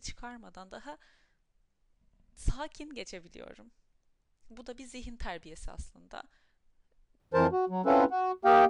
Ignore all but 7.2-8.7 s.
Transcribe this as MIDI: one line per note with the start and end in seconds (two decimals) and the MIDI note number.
7.34 7.47 41
7.34 7.47 52
7.34 7.47 70
7.34 7.47 72
7.34 7.47 81
7.52 7.65 66
7.69 7.81 54
7.86 8.04 60
7.86 8.04 61
7.86 8.04 64
7.86 8.04 65
7.86 8.04 69
7.86 8.04 71
8.11 8.32 66
8.45 8.65 58
8.45 8.65 67
8.45 8.65 75
8.45 8.65 77
8.45 8.65 79